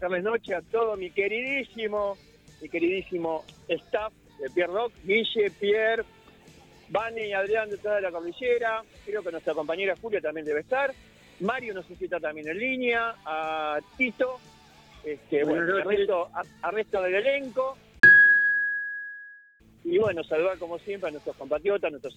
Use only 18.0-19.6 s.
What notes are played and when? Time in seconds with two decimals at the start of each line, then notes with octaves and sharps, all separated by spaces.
18.03 G#6